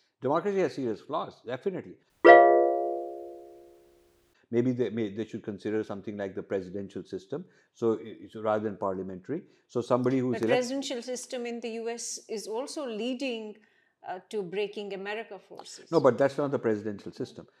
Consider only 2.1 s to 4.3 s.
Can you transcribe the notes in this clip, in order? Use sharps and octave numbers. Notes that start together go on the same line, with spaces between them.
F4 G#4 B4 C#5 D#5 F5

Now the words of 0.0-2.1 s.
Democracy has serious flaws, definitely.